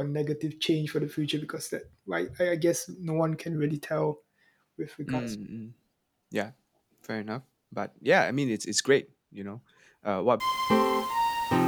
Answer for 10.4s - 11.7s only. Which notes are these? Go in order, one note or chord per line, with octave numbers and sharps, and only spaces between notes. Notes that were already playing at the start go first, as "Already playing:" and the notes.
Already playing: C6
A3 C4 G4 C5
A#5
C3 F3 C4 D#4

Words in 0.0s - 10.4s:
negative change for the future because that i I guess no one can really tell with regards Mm, mm. Yeah, fair enough. But yeah, I mean, it's it's great. You know, uh, what